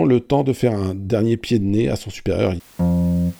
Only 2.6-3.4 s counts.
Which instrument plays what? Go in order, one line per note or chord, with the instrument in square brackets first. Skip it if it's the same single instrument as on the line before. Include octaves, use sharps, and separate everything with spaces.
[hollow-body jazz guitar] F2